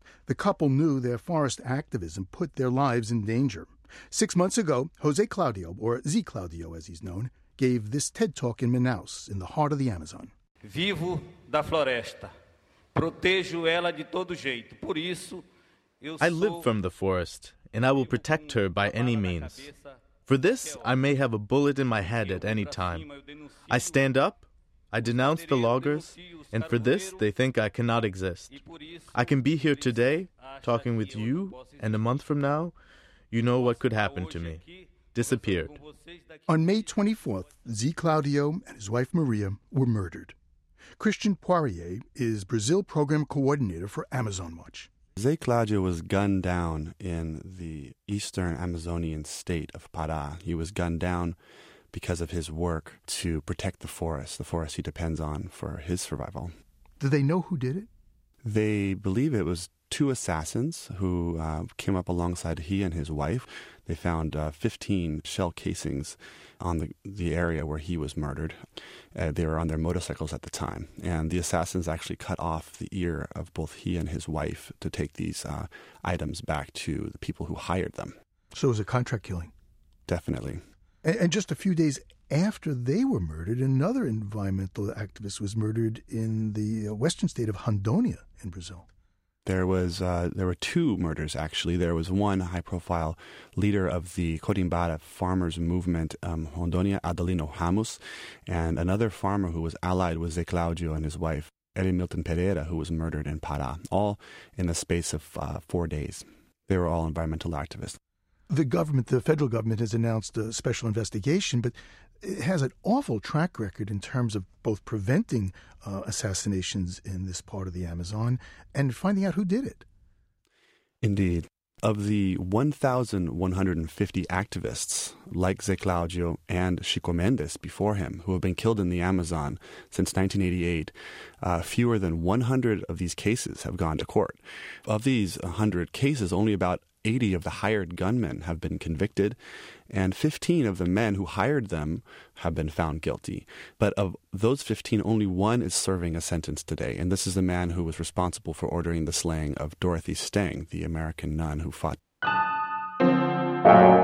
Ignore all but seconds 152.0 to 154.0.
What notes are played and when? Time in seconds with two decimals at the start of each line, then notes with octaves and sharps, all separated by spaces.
152.22 A5 D#6 F#6
153.00 D3 F3 C4
153.65 F#2 A#2 A3 D#5 F5 G5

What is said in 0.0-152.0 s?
The couple knew their forest activism put their lives in danger. Six months ago, Jose Claudio, or Zé Claudio as he's known, gave this TED Talk in Manaus, in the heart of the Amazon. Vivo da floresta. Protejo ela de todo jeito. Por isso, I live from the forest, and I will protect her by any means. For this, I may have a bullet in my head at any time. I stand up, I denounce the loggers, and for this, they think I cannot exist. I can be here today, talking with you, and a month from now, you know what could happen to me. Disappeared. On May 24th, Zé Claudio and his wife Maria were murdered. Christian Poirier is Brazil Program Coordinator for Amazon Watch. Zé Claudio was gunned down in the eastern Amazonian state of Pará. He was gunned down because of his work to protect the forest, the forest he depends on for his survival. Do they know who did it? They believe it was two assassins who uh, came up alongside he and his wife. They found uh, 15 shell casings on the, the area where he was murdered. Uh, they were on their motorcycles at the time. And the assassins actually cut off the ear of both he and his wife to take these uh, items back to the people who hired them. So it was a contract killing? Definitely. And, and just a few days after they were murdered, another environmental activist was murdered in the uh, western state of Rondônia in Brazil. There was uh, there were two murders actually. There was one high-profile leader of the Corumbiara farmers movement, um, Rondônia Adelino Ramos, and another farmer who was allied with Zé Claudio and his wife, Erenilton Pereira, who was murdered in Pará, all in the space of uh, four days. They were all environmental activists. The government, the federal government, has announced a special investigation, but it has an awful track record in terms of both preventing uh, assassinations in this part of the Amazon and finding out who did it. Indeed. Of the 1,150 activists like Zé Claudio and Chico Mendes before him who have been killed in the Amazon since 1988, uh, fewer than 100 of these cases have gone to court. Of these 100 cases, only about 80 of the hired gunmen have been convicted, and 15 of the men who hired them have been found guilty. But of those 15, only one is serving a sentence today, and this is the man who was responsible for ordering the slaying of Dorothy Stang, the American nun who fought